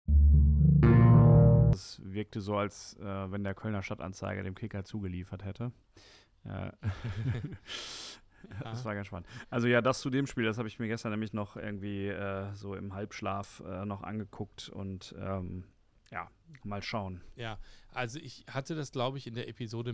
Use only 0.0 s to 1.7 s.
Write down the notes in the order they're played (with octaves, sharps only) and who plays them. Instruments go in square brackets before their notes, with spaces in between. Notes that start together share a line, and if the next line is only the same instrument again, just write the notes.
[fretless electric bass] D2
D3
F3
[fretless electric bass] C2 [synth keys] A#2
[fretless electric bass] D#3
C2